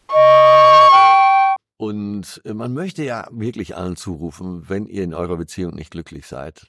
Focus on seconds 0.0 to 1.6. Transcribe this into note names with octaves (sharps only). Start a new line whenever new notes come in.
D#5 C#6
G5